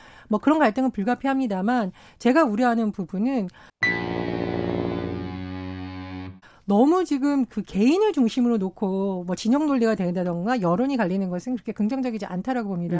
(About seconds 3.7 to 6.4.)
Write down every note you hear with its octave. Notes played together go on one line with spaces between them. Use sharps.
A#1 F#2 B6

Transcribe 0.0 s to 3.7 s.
뭐 그런 갈등은 불가피합니다만 제가 우려하는 부분은